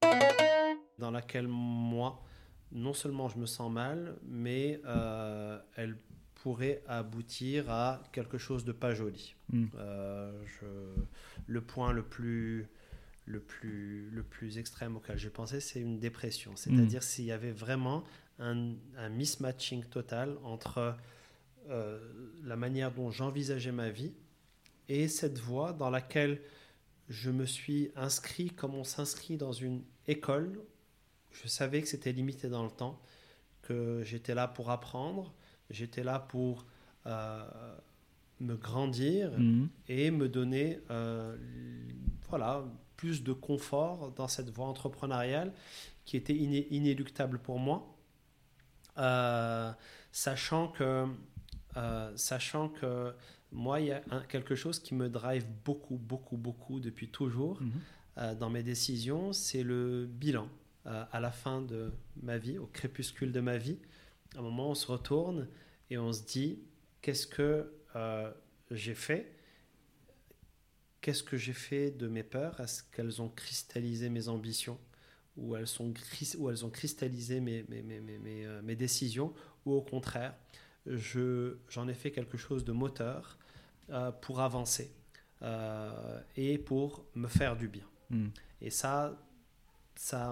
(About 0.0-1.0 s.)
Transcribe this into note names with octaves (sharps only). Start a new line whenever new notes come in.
E4
B3
C#4
B4
D#4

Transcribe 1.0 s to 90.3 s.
dans laquelle moi, non seulement je me sens mal, mais euh, elle pourrait aboutir à quelque chose de pas joli. Mhm. Euh, je- le point le plus le plus, le plus extrême auquel j'ai pensé, c'est une dépression. C'est-à-dire s'il y avait vraiment un, un mismatching total entre euh, la manière dont j'envisageais ma vie et cette voie dans laquelle je me suis inscrit comme on s'inscrit dans une école. Je savais que c'était limité dans le temps, que j'étais là pour apprendre, j'étais là pour euh, me grandir Mhm. et me donner euh, voilà, plus de confort dans cette voie entrepreneuriale qui était iné- inéluctable pour moi. Euh, sachant que euh, sachant que moi, il y a un- quelque chose qui me drive beaucoup, beaucoup, beaucoup depuis toujours Mhm. euh, dans mes décisions, c'est le bilan. Euh, à la fin de ma vie, au crépuscule de ma vie, à un moment, on se retourne et on se dit qu'est-ce que euh, j'ai fait? Qu'est-ce que j'ai fait de mes peurs? Est-ce qu'elles ont cristallisé mes ambitions? Ou elles, sont cris- ou elles ont cristallisé mes, mes, mes, mes, mes, euh, mes décisions? Ou au contraire, je- j'en ai fait quelque chose de moteur euh, pour avancer euh, et pour me faire du bien. Mhm. Et ça, ça